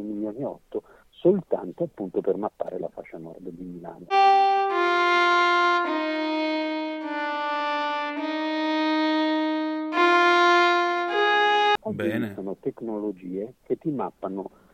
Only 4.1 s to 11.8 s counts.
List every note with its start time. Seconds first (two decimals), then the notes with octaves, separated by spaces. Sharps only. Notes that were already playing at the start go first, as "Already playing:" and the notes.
Already playing: G4
4.72 F4
5.88 D#4
7.04 D4
8.20 D#4
9.94 F4
11.11 G#4